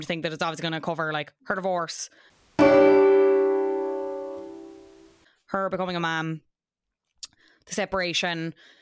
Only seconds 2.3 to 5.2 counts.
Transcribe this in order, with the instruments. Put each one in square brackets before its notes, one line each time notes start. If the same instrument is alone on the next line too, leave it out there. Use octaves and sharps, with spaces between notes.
[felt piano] D4 C#5 [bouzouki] E4 G4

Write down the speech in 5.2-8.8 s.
her becoming a mom, the separation,